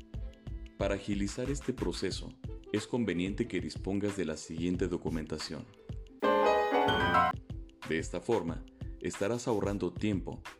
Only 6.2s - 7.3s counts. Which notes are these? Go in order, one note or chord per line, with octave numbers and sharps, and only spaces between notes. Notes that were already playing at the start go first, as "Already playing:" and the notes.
G#3 D4 C5 A5
G#4 B4 D#5
C#4 D4 G#4 B4 F#5 A5
D#1 B1 F#6 G7
F2 B5 G6
D#5 F5 F#5 B5 C6 E6